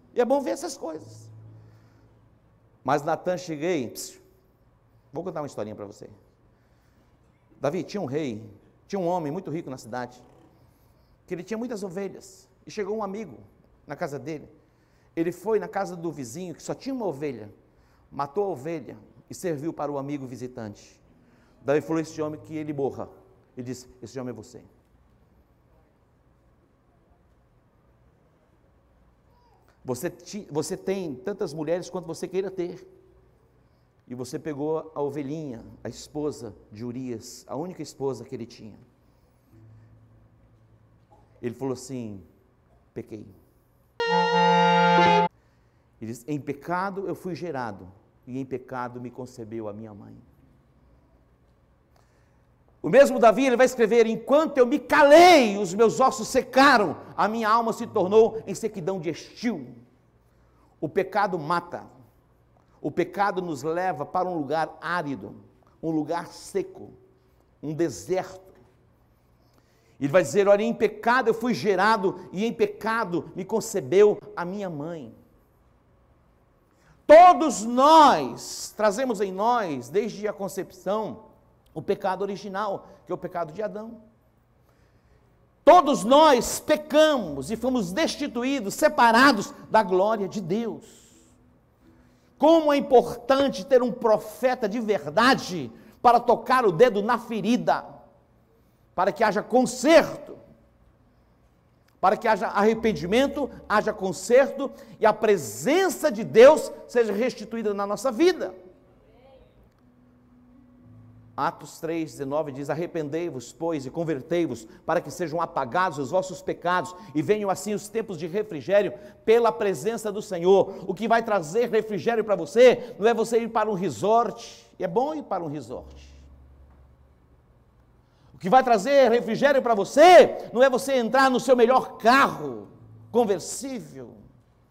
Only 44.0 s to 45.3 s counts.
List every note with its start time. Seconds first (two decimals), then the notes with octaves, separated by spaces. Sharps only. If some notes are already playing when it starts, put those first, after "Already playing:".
Already playing: A#4
44.09 F3
44.30 F3
44.98 F4
45.06 G#4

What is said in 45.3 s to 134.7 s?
Ele diz: em pecado eu fui gerado, e em pecado me concebeu a minha mãe. O mesmo Davi ele vai escrever: enquanto eu me calei, os meus ossos secaram, a minha alma se tornou em sequidão de estio. O pecado mata. O pecado nos leva para um lugar árido, um lugar seco, um deserto. Ele vai dizer: Olha, em pecado eu fui gerado, e em pecado me concebeu a minha mãe. Todos nós trazemos em nós, desde a concepção, o pecado original, que é o pecado de Adão. Todos nós pecamos e fomos destituídos, separados da glória de Deus. Como é importante ter um profeta de verdade para tocar o dedo na ferida para que haja conserto, para que haja arrependimento, haja conserto e a presença de Deus seja restituída na nossa vida. Atos 3, 19 diz: Arrependei-vos, pois, e convertei-vos, para que sejam apagados os vossos pecados e venham assim os tempos de refrigério pela presença do Senhor. O que vai trazer refrigério para você não é você ir para um resort, é bom ir para um resort. Que vai trazer refrigério para você não é você entrar no seu melhor carro conversível